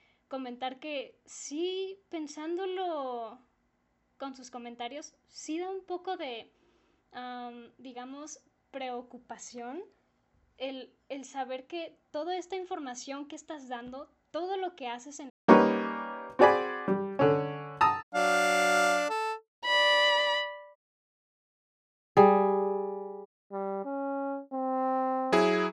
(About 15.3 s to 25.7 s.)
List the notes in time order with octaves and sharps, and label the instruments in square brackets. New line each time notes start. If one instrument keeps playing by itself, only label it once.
[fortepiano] G3 A#3 C#4 D#4 B4 C#6
C4 F#4 G#4 D5 G#5 B5
G3
D3 C#4
A5 A#5 D#6 E6
[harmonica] F#3 D4 F5
A4
[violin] D5 B5
[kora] G3 G#4
[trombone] G3
C#4
C4
[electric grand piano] F#3 E4 G#4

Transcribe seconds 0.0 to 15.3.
comentar que sí, pensándolo con sus comentarios, sí da un poco de, digamos, preocupación el, el saber que toda esta información que estás dando, todo lo que haces en